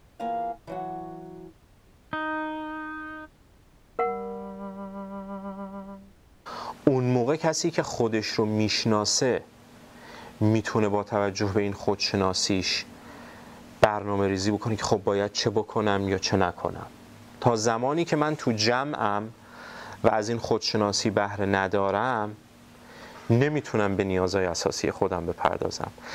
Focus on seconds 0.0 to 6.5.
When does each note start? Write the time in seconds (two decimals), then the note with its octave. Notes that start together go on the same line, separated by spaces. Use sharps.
0.20 E2 A#3 F4 G#4 F5
0.67 E3 F#3 F#4
2.13 D#4
3.99 G3 A#4 F#5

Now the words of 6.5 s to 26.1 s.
اون موقع کسی که خودش رو می‌شناسه می‌تونه با توجه به این خودشناسیش برنامه ریزی بکنه که خب باید چه بکنم یا چه نکنم. تا زمانی که من تو جمعم و از این خودشناسی بهره ندارم نمی‌تونم به نیازهای اساسی خودم بپردازم.